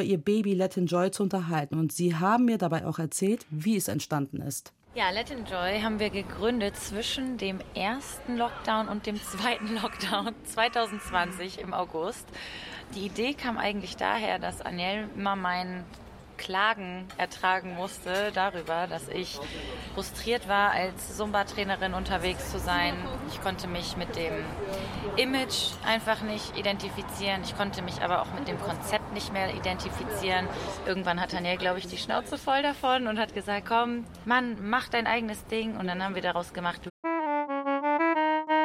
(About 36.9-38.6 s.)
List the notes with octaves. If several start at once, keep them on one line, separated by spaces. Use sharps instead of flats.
E4
D#4
D4
C#4
C#4
D4
E4
D#4
D#4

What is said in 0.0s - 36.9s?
ihr Baby Let Joy zu unterhalten und sie haben mir dabei auch erzählt, wie es entstanden ist. Ja, Let Joy haben wir gegründet zwischen dem ersten Lockdown und dem zweiten Lockdown 2020 im August. Die Idee kam eigentlich daher, dass Aniel immer mein Klagen ertragen musste darüber, dass ich frustriert war, als Zumba-Trainerin unterwegs zu sein. Ich konnte mich mit dem Image einfach nicht identifizieren. Ich konnte mich aber auch mit dem Konzept nicht mehr identifizieren. Irgendwann hat Daniel, glaube ich, die Schnauze voll davon und hat gesagt, komm, Mann, mach dein eigenes Ding. Und dann haben wir daraus gemacht,